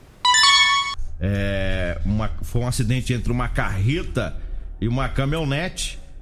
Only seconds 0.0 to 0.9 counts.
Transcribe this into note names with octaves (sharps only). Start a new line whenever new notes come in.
B5
A6
C#6